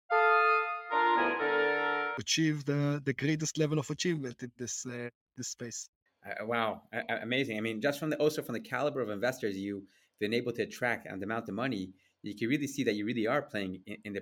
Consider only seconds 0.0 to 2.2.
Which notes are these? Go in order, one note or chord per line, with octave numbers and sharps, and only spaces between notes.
A4 F5 D#6
D4 F4 A#4
D2 G2 B3 E4 A#4 G#5
D3 A4 A#4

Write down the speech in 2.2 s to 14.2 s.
achieve the, the greatest level of achievement in this uh, this space. Uh, wow, uh, amazing! I mean, just from the also from the caliber of investors you've been able to attract and the amount of money, you can really see that you really are playing in, in the